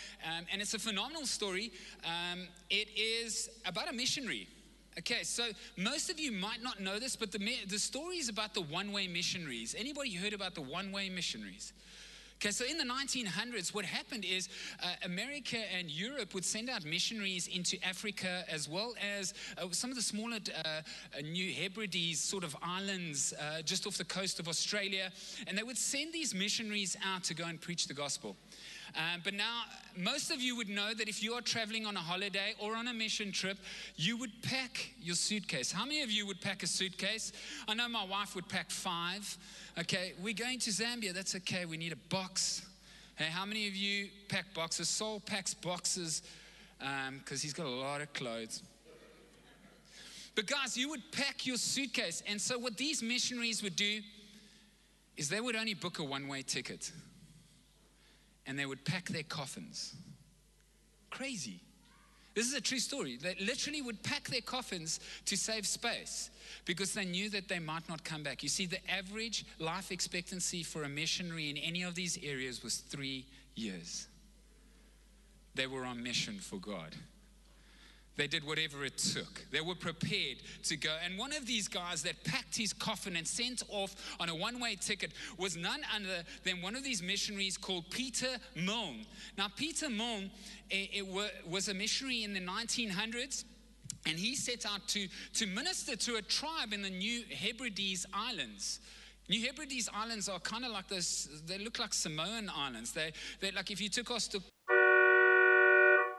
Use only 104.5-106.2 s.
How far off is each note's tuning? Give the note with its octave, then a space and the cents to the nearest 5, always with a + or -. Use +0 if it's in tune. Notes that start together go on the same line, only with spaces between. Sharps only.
F#4 +10 B4 -45 D5 +10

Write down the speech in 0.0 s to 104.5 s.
Um, and it's a phenomenal story. Um, it is about a missionary. Okay, so most of you might not know this, but the, the story is about the one way missionaries. Anybody heard about the one way missionaries? Okay, so in the 1900s, what happened is uh, America and Europe would send out missionaries into Africa as well as uh, some of the smaller uh, uh New Hebrides sort of islands uh, just off the coast of Australia. And they would send these missionaries out to go and preach the gospel. Um, but now, most of you would know that if you are traveling on a holiday or on a mission trip, you would pack your suitcase. How many of you would pack a suitcase? I know my wife would pack five. Okay, we're going to Zambia. That's okay. We need a box. Hey, how many of you pack boxes? Saul packs boxes because um, he's got a lot of clothes. But guys, you would pack your suitcase. And so, what these missionaries would do is they would only book a one way ticket and they would pack their coffins. Crazy. This is a true story. They literally would pack their coffins to save space because they knew that they might not come back. You see, the average life expectancy for a missionary in any of these areas was three years. They were on mission for God. They did whatever it took. They were prepared to go. And one of these guys that packed his coffin and sent off on a one way ticket was none other than one of these missionaries called Peter Milne. Now, Peter Milne eh, it, it was a missionary in the 1900s. And he set out to, to minister to a tribe in the New Hebrides Islands. New Hebrides Islands are kind of like this, they look like Samoan Islands. They, they're like if you took us to,